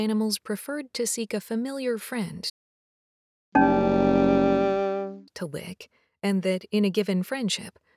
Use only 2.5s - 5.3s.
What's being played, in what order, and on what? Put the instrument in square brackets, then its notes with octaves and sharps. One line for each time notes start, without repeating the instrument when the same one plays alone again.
[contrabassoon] F#1 [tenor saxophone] G3 [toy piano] C#4 D#4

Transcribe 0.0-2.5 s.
animals preferred to seek a familiar friend